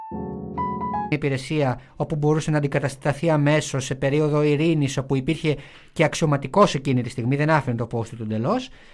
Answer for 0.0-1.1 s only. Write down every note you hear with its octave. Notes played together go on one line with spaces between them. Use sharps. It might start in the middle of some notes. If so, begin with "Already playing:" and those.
Already playing: A5
E1 D2 C#3 F#3
E1 D2 C#3 F#3 B5
B5
G#5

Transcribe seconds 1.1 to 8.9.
υπηρεσία όπου μπορούσε να αντικατασταθεί αμέσως σε περίοδο ειρήνης, όπου υπήρχε και αξιωματικός εκείνη τη στιγμή, δεν άφηνε το πόστο του εντελώς